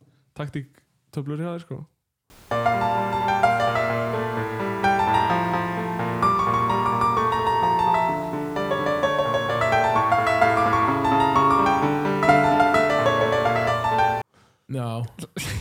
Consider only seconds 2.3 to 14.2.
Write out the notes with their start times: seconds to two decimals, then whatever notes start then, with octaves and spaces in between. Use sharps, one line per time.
2.51 A#2 D5
2.66 F5
2.74 G3
2.81 A5
2.98 G3
3.13 A5
3.21 G3
3.28 G5
3.43 A#2 F5
3.60 D5
3.67 A#2
3.75 E5
3.90 A#2
4.13 A3
4.37 A2
4.60 G3
4.83 G3 G5
4.99 A5
5.07 A2
5.14 A#5
5.30 F3
5.53 F3
5.77 A3
5.99 A#2
6.22 G3 D6
6.39 C#6
6.47 A#2
6.54 C#6
6.69 G3 A#5
6.86 D6
6.92 A#2
7.01 D6
7.17 A3 C#6
7.32 A#5
7.39 A3
7.47 A#5
7.62 F3 A#5
7.79 A5
7.87 F3
7.94 E5
8.09 D3
8.33 D3
8.56 G3 D5
8.71 C#5
8.79 D3
8.86 D5
9.03 A3 C#5
9.19 C#5
9.25 A#2
9.34 C#5
9.49 A#2 D5
9.61 E5
9.72 A3 G5
9.84 A5
9.95 A2 C#6
10.12 F5
10.18 A2
10.27 E5
10.41 A2 F5
10.57 D6
10.66 A2
10.73 C#6
10.88 C#3
11.04 A5
11.12 C#3
11.20 A#5
11.36 C#3 C#6
11.51 D6
11.59 G3
11.66 G5
11.82 D3
12.05 G3
12.23 E5
12.28 D3 F5
12.44 A5
12.52 D3
12.60 F5
12.74 A3 E5
12.90 D5
12.99 A#2
13.06 C#5
13.21 A3 C#5
13.32 D5
13.45 A#2 F5
13.56 E5
13.67 A#2 D5
13.84 A5
13.92 A3
13.98 G5